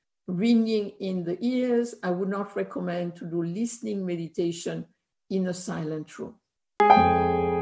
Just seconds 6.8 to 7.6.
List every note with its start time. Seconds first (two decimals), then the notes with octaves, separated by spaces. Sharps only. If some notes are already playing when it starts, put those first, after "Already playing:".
Already playing: G#3 G#4 G#5
6.90 G5
6.96 F2